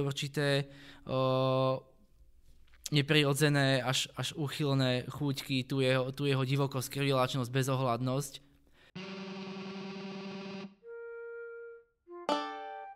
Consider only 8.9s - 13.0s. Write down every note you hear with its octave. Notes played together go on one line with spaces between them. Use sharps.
F#3 G3
A#4
F4
D4 A4 G5